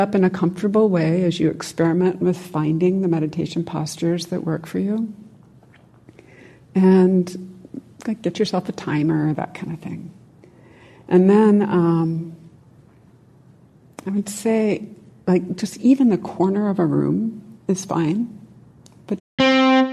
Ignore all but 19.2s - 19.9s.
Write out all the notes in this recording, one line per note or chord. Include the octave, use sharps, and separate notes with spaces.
C4